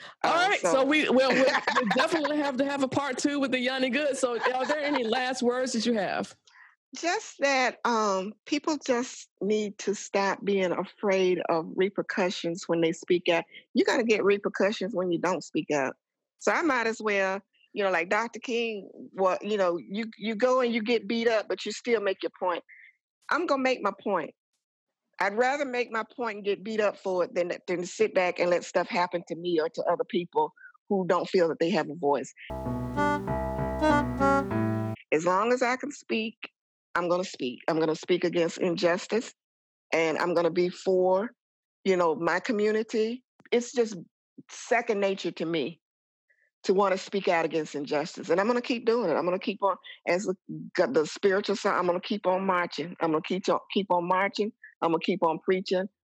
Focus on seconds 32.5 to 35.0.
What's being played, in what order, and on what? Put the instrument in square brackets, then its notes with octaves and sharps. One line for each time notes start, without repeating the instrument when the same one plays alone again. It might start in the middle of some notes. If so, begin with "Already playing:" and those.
Already playing: [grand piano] C2
B2
[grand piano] G3 [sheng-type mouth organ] D4
[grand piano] C2
C2
[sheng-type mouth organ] D#4
[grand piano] B2 [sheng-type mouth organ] D4
[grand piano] G3 [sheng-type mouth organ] C#4
[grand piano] A2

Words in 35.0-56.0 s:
As long as I can speak, I'm going to speak. I'm going to speak against injustice and I'm going to be for, you know, my community. It's just second nature to me to want to speak out against injustice. And I'm going to keep doing it. I'm going to keep on, as the, spiritual side, I'm going to keep on marching. I'm going to keep on, keep on marching. I'm going to keep on preaching.